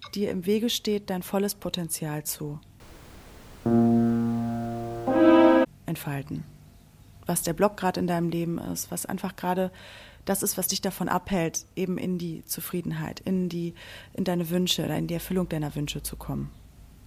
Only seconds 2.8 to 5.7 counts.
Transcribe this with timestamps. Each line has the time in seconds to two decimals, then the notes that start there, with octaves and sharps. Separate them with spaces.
3.66 A#2
5.07 C4 D#4 E4